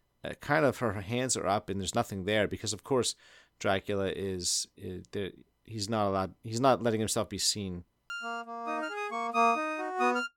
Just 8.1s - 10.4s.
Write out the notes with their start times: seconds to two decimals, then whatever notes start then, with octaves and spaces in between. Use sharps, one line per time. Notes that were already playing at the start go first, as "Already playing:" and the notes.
Already playing: F6
8.23 A#3
8.46 A#3
8.67 D#4 D#6
8.82 F6
8.89 G#4
8.97 D#6
9.11 A#3 C#6
9.34 A#3 D#6
9.56 D#4
9.78 F#4
10.00 B3 D#6
10.15 F6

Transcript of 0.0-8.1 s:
uh, kind of her hands are up and there's nothing there because of course Dracula is, is there, he's not allowed he's not letting himself be seen